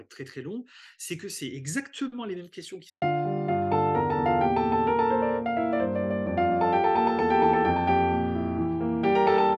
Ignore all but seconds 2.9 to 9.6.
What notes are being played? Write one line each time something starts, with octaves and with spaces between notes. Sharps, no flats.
D3 F4 F5
G3
G2 F4 F5
D3 A4 A5
E2 A#4 A#5
A4 A5
E2
F4 F5
A#2 G4 G5
A4 A5
A#2
A4 A5
A#2 A#4 A#5
A4 A5
A#2 C5
D5
A#3
F5
A#3 E4 E5
D5
G2 C5
D5
G3
D5
F2 D5
F4 F5
F2
A4 A5
F4 G4 G5
A4 A5
A#3 A4 A5
A4 A5
E2 A4 A5
G4 G5
E3 A4 A5
A4 A5
F2 G5
A5
F2 G4 G5
A#2
E4
E3
A#3
G3 G4 G5
A#4 A#5
G3 A4 A5
A4 A5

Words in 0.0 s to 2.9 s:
être très très long, c'est que c'est exactement les mêmes questions qui